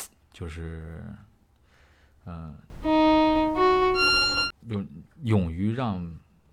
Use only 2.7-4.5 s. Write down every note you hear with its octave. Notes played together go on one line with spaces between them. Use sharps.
D#4
F#4
F6